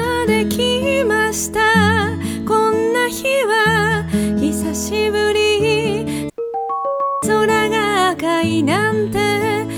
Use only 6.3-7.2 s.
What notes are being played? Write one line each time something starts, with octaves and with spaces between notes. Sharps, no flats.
A#4
G5
C#6
C#5
C#6